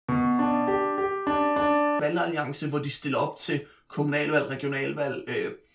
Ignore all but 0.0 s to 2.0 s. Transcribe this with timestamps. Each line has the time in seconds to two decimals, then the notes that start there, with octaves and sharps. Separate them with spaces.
0.08 B2
0.39 D4
0.68 G4
0.98 G4
1.27 D4
1.56 D4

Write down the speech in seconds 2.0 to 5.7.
valgalliance, hvor de stiller op til kommunalvalg, regionalvalg, øh,